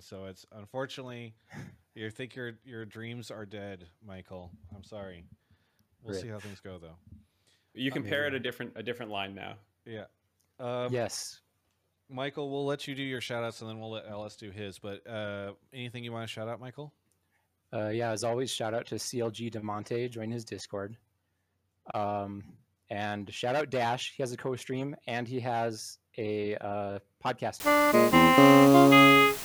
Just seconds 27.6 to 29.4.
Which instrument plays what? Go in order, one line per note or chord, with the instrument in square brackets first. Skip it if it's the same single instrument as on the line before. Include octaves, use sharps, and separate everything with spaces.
[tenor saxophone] D4
[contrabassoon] A#2 [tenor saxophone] G#3
[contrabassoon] E2 [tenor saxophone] C4
[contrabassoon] C#3
[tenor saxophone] F4
G#4